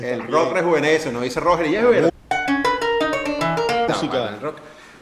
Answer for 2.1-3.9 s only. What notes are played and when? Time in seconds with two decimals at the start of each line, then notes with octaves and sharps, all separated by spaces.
2.31 F#5
2.48 C#4
2.65 B4
2.81 A#4
3.00 D#4
3.13 C#5
3.25 D4
3.41 E3
3.57 A#4
3.69 A#3